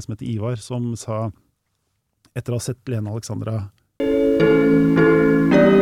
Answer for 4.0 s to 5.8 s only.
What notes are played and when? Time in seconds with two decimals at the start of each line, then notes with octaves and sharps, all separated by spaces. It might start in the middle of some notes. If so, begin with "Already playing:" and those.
Already playing: C#4 E4 A4 C#5
4.40 E3 A3 C#4 E4 A4
4.96 E3 A3 C#4 E4 A4
5.51 G3 B3 D4 G4 D5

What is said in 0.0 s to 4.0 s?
som heter Ivar, som sa, etter å ha sett Lene Alexandra